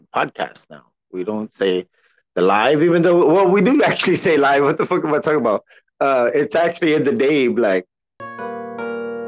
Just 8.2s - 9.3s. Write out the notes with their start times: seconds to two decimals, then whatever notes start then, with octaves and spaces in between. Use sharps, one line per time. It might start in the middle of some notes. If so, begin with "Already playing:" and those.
Already playing: A#2 C#5
8.39 G3 A#3 B4
8.78 A#2 A#4